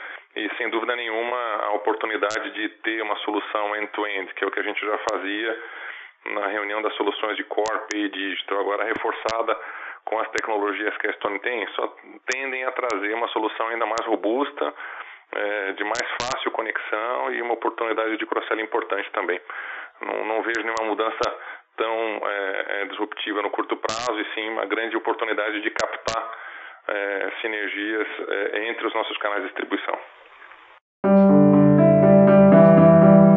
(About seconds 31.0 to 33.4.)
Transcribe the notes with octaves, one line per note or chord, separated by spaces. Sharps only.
G3
D3
D3
E4
G3
G3
E3
E3
G3